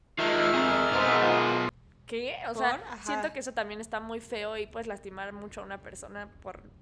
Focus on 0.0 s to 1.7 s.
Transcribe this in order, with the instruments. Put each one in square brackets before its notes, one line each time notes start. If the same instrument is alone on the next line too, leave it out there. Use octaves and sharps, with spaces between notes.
[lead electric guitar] D#3 G#3 [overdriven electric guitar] F4 D#5 [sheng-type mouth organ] E5 F6
[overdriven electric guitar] F2 C4 [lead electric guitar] G#4 A#4
[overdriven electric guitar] B1 B3 [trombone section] G#2
[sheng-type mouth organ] F4